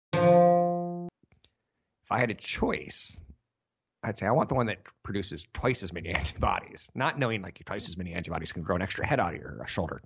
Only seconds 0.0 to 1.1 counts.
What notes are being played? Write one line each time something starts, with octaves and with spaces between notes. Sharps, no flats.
F3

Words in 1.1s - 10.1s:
If I had a choice, I'd say I want the one that produces twice as many antibodies, not knowing like twice as many antibodies can grow an extra head out of your shoulder.